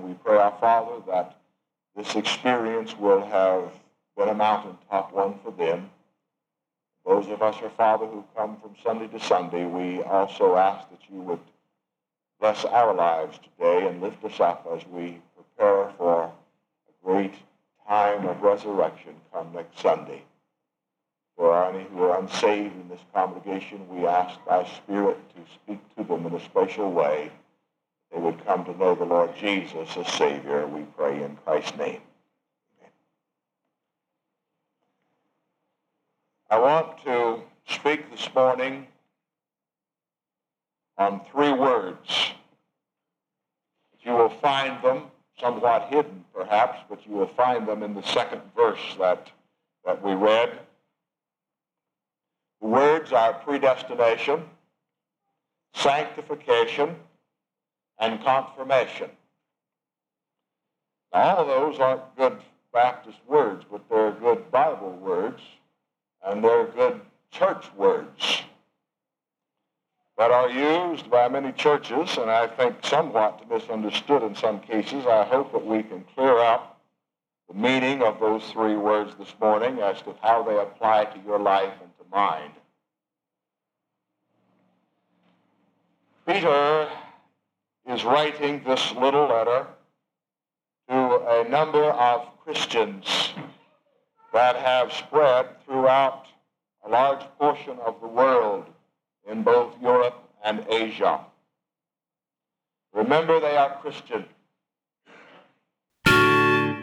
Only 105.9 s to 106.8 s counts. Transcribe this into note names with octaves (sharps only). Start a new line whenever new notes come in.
A2 D3 F#4 A5 F6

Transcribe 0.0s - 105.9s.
we pray, our Father, that this experience will have been a mountaintop one for them. Those of us, our Father, who come from Sunday to Sunday, we also ask that you would bless our lives today and lift us up as we prepare for a great time of resurrection come next Sunday. For any who are unsaved in this congregation, we ask thy Spirit to speak to them in a special way. They would come to know the Lord Jesus as Savior. We pray in Christ's name. Amen. I want to speak this morning on three words. You will find them somewhat hidden, perhaps, but you will find them in the second verse that, that we read. Words are predestination, sanctification, and confirmation. Now, all of those aren't good Baptist words, but they're good Bible words, and they're good church words that are used by many churches, and I think somewhat misunderstood in some cases. I hope that we can clear up the meaning of those three words this morning as to how they apply to your life mind. Peter is writing this little letter to a number of Christians that have spread throughout a large portion of the world in both Europe and Asia. Remember, they are Christian.